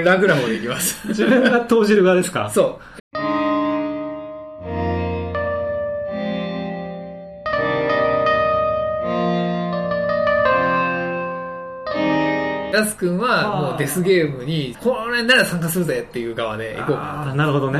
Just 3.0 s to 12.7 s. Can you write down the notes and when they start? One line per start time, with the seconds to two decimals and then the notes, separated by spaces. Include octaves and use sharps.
3.15 D3 G#3 D#4 D#5
4.62 F2 D#3 A#3 F4
5.35 D5
6.08 F3 G#3 C4 G4 C5
7.46 D#5
7.53 C3 D#3 G3 D4 D5
7.90 D#5
8.26 D#5
9.00 F3 A#3 F4 C5
9.73 D5
9.91 D5
10.09 D#5
10.27 D5
10.45 C3 F3 C4 F4 C5
11.87 D#5
11.91 D#3 G3 C4 D#4 G#4 D5